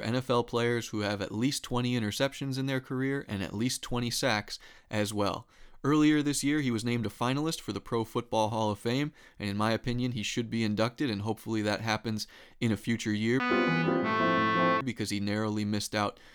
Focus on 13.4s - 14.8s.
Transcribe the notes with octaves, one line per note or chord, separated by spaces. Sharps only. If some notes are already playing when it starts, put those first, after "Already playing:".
Already playing: B3
G3 C4 F4
E3
G3 C4 F4
A2 A3
F3 C4 E4
A2
F3 C4 E4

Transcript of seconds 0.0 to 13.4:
NFL players who have at least 20 interceptions in their career and at least 20 sacks as well. Earlier this year, he was named a finalist for the Pro Football Hall of Fame, and in my opinion, he should be inducted, and hopefully that happens in a future year